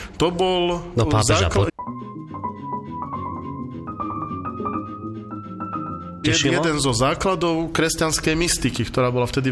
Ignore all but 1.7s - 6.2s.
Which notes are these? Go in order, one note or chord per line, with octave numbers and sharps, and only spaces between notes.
B5
B2 C6
G#3
D#3
G2 C6
G#3 B5
C#3
G#3 B5
E2
C#3 C#6
F#2 C6
E2 B5
C6
C#3
B2
E2
G#2 D#6
G#2 D6
C#6
D#3
D6
F#2
A#2 D#6
G#3
D6
G#2 D#6
G#2
A2
G#3
G#2 E6
F#3
G#2 E6
D#3 D#6
F2 E6
F3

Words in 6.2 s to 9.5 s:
jeden zo základov kresťanskej mystiky, ktorá bola vtedy